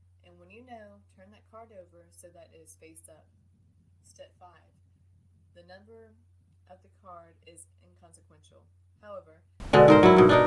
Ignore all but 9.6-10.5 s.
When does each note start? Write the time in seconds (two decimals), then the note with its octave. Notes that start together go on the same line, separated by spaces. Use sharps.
9.73 B2 D3 G#3
9.88 G#2 A#4 C5
10.03 F#3 E4
10.17 G2 B2
10.29 D4 D#4 A#4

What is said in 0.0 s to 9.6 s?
And when you know, turn that card over so that it is face up. Step 5. The number of the card is inconsequential. However,